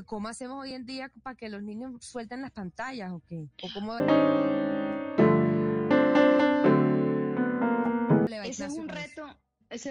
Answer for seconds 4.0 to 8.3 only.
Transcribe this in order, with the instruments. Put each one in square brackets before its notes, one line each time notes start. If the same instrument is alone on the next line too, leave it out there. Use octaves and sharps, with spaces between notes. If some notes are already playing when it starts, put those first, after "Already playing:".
Already playing: [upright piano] G#2 D#3 G3 [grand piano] C4 D4
[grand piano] C#4 D#4
[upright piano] G2 D3 F3 A3
[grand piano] C4 D4
C4 D4
C4 D4
[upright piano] D3 F#3 A3 C4
[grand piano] B3
A#3
A#3
[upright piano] A2 E3 G#3 [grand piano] B3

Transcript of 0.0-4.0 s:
¿cómo hacemos hoy en día para que los niños suelten las pantallas o qué? ¿O cómo